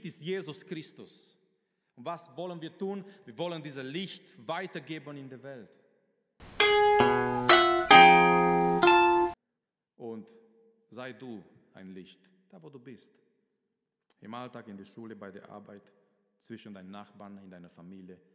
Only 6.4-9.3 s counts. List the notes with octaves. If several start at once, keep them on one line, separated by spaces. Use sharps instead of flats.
G#4
B2
F4 E5 F#5 E6
F3 C4 D#4 G#4 G5
F4 A5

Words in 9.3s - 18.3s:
Und sei du ein Licht, da wo du bist. Im Alltag, in der Schule, bei der Arbeit, zwischen deinen Nachbarn, in deiner Familie,